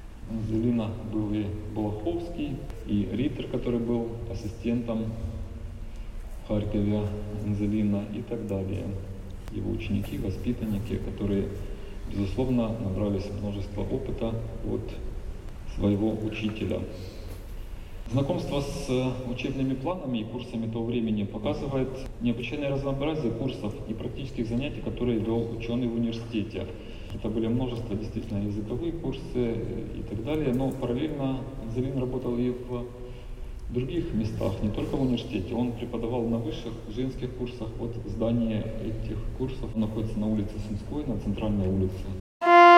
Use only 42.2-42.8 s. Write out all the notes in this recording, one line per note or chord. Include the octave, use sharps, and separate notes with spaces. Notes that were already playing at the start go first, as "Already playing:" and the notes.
F4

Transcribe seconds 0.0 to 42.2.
Анзелина был и Балаховский, и Риттер, который был ассистентом в Харькове Анзелина и так далее его ученики, воспитанники, которые, безусловно, набрались множество опыта от своего учителя. Знакомство с учебными планами и курсами того времени показывает необычайное разнообразие курсов и практических занятий, которые вел ученый в университете. Это были множество действительно языковые курсы и так далее, но параллельно Зелин работал и в в других местах, не только в университете. Он преподавал на высших женских курсах. Вот здание этих курсов находится на улице Сумской, на центральной улице